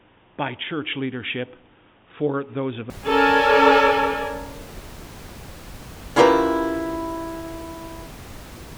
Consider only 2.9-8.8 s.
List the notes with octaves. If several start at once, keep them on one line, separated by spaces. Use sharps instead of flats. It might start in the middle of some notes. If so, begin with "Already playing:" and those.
C#4 A4 A#4 D5 G#5
C#4 E4 F4 G4 A#4 B4